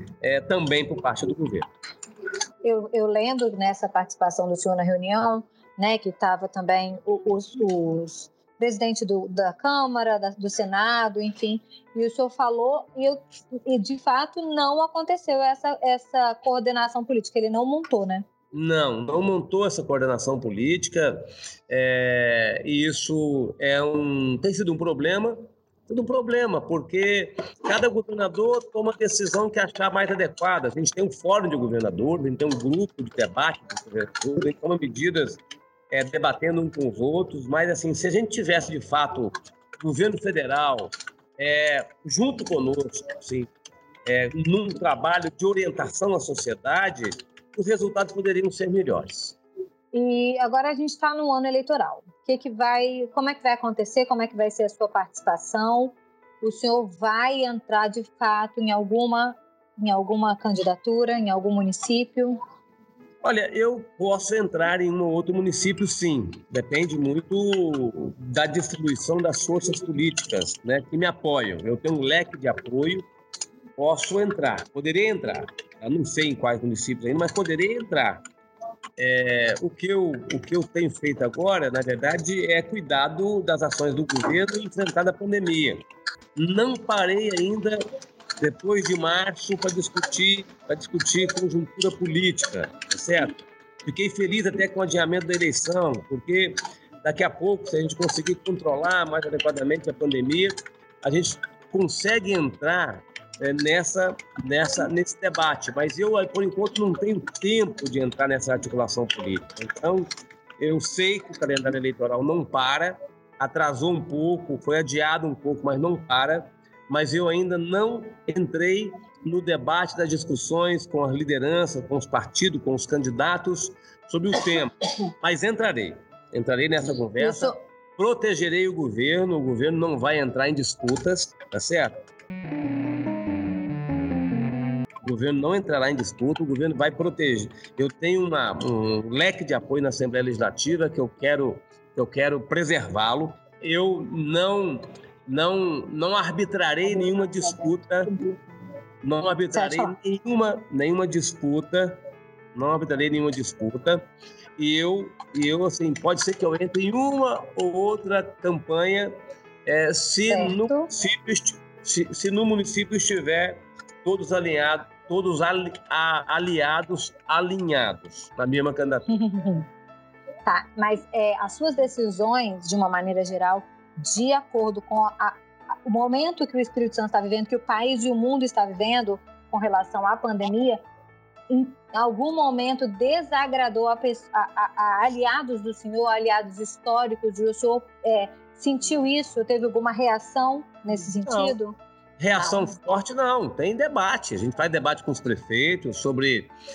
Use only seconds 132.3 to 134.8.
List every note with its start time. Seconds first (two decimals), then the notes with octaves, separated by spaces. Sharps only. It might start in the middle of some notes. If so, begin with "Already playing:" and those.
Already playing: F#3
132.43 D#3
132.52 D4
132.64 B2 C#4
132.85 C#4 D4
133.06 G#3 D#4
133.26 F#2 D4
133.47 F#3
133.69 D3
133.89 E2 C#4
134.10 F3 C4
134.31 C3 A#3
134.52 C3 B3